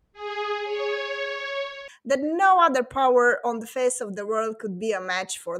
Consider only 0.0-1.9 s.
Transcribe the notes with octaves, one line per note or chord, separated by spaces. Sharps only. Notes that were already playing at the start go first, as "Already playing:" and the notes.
G#4
C#5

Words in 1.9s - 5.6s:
that no other power on the face of the world could be a match for